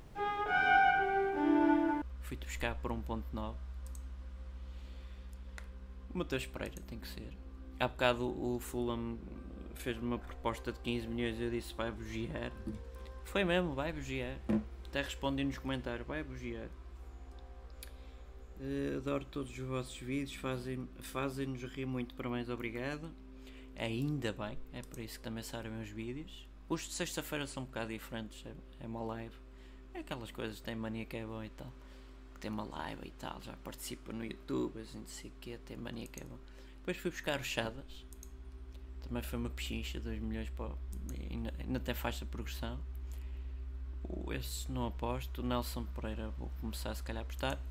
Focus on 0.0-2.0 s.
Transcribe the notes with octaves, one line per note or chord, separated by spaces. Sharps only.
G#4
F#5 G5
G4
D4 E4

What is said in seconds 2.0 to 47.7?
fui-te buscar por 1.9. O Matheus Pereira tem que ser. Há bocado o Fulham fez-me uma proposta de 15 milhões e eu disse vai bugiar. Foi mesmo, vai bugiar. Até respondi nos comentários, vai bugiar. Uh, adoro todos os vossos vídeos, fazem-nos fazem rir muito, para mais obrigado. Ainda bem, é por isso que também saem meus vídeos. Os de sexta-feira são um bocado diferentes, é, é uma live. É aquelas coisas, tem mania que é bom e tal. Que tem uma live e tal, já participa no YouTube, assim, não sei o que, tem mania que é bom. Depois fui buscar os Shadas. Também foi uma pechincha, 2 milhões para. Ainda, ainda tem faixa de progressão. O, esse não aposto. O Nelson Pereira vou começar se calhar a apostar.